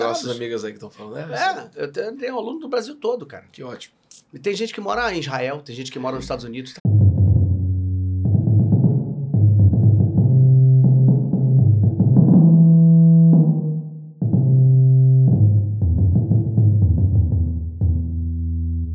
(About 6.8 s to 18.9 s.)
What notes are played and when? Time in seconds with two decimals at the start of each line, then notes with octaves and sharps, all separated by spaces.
6.85 G#2
7.01 F#2
7.18 F#2
7.28 E2
7.36 F#2
8.25 G#2
8.34 A2
8.47 G#2
8.59 A2
8.72 C3
8.84 C#3
9.34 G#2
9.60 F#2
9.73 A2
9.83 G#2
10.00 A2
10.18 C3
10.84 C3
11.08 C#3
11.33 C3
11.59 G#2
11.83 A2
12.00 C3
12.16 D#3
12.28 D#3
12.33 E3
13.33 D#3
14.22 A2
14.33 C3
15.28 A2
15.33 G#2
15.82 E2
15.98 F#2
16.15 A2
16.31 A2
16.58 G#2
16.82 E2
16.98 F#2
17.15 E2
17.32 E2
17.81 E2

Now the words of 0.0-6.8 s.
nossas amigas aí que estão falando. É, É, eu tenho, tenho aluno do Brasil todo, cara. Que ótimo. E tem gente que mora em Israel, tem gente que mora nos Estados Unidos, tá